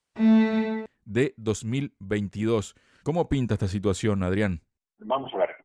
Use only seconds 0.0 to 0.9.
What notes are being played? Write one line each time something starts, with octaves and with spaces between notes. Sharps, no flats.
A3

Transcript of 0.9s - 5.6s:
de 2022. ¿Cómo pinta esta situación, Adrián? Vamos a ver,